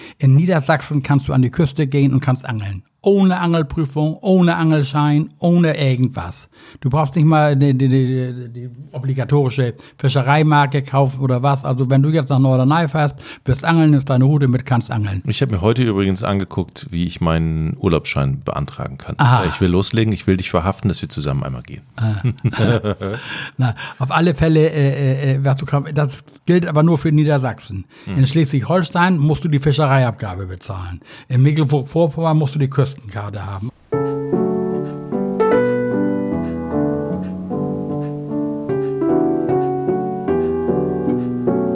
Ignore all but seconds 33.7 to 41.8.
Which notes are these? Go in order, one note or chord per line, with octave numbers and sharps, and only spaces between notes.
C#3 A4
F#3 A3
D3
G3 B3
A4
B2 B4
G3 D4
E2
D3 A3 D4
F#2
D3 G3 B3
D3
A3 D4
C#3 G4
E4
E3 B3 D4 F#4
C#3 F#4
F#3 A3 F#4
E2 G4
D3 F#3 B3
B2
F#3 A3 C#4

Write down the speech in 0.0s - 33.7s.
In Niedersachsen kannst du an die Küste gehen und kannst angeln ohne Angelprüfung, ohne Angelschein, ohne irgendwas. Du brauchst nicht mal die, die, die, die obligatorische Fischereimarke kaufen oder was. Also wenn du jetzt nach Norderney fährst, wirst angeln, nimmst deine Hute mit, kannst angeln. Ich habe mir heute übrigens angeguckt, wie ich meinen Urlaubsschein beantragen kann. Aha. Ich will loslegen, ich will dich verhaften, dass wir zusammen einmal gehen. Ah. Na, auf alle Fälle, äh, äh, äh das gilt aber nur für Niedersachsen. Hm. In Schleswig-Holstein musst du die Fischereiabgabe bezahlen. In Mecklenburg-Vorpommern musst du die Küste Küstenkarte haben.